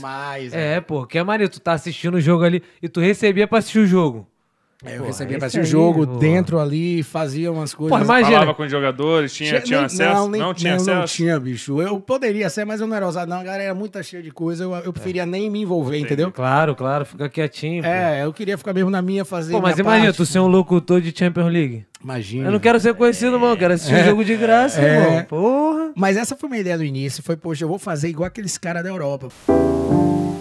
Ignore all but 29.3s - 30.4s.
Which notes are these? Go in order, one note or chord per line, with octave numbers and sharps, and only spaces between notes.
E2 C#3 E3 E4 G4
G2 D3 F3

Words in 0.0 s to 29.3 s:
demais, né? É, pô, que é maneiro, tu tá assistindo o jogo ali e tu recebia pra assistir o jogo. É, eu Pô, recebia pra assistir o jogo pô. dentro ali, fazia umas coisas. Pô, imagina. Falava com os jogadores, tinha, tinha nem- acesso? Não, nem- tinha não, acesso? Não tinha, bicho. Eu poderia ser, mas eu não era ousado, não. A galera era muito cheia de coisa. Eu, eu preferia nem me envolver, entendeu? Claro, claro, fica quietinho. pô. É, eu queria ficar mesmo na minha, fazer. Pô, mas minha imagina, parte. tu ser um locutor de Champions League. Imagina. Eu não quero ser conhecido, mano. Eu quero assistir um jogo de graça, É. irmão. Porra. Mas essa foi uma ideia do início. Foi, poxa, eu vou fazer igual aqueles caras da Europa.